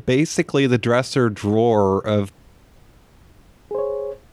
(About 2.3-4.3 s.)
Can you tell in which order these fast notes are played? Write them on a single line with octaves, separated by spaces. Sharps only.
G#4 C5 C#5